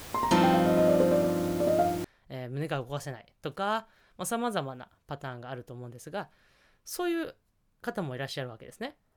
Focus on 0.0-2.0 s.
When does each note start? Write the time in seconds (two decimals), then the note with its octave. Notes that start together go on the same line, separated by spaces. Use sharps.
0.14 C6
0.23 A#5
0.31 G2 F3 C4 D#4 A5
0.43 G5
0.54 F5
0.65 D#5
0.77 D#5
0.88 D5
1.00 C5
1.11 D5
1.22 D5
1.60 D5
1.67 D#5
1.79 F5